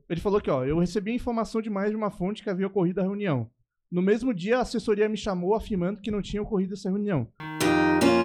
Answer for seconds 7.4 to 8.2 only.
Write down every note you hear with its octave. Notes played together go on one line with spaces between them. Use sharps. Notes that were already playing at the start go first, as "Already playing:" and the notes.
Already playing: D#3
F2 D#4 G4
A#3 C#4 F4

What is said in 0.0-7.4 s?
ele falou que, ó, eu recebi informação de mais de uma fonte que havia ocorrido a reunião. No mesmo dia, a assessoria me chamou afirmando que não tinha ocorrido essa reunião.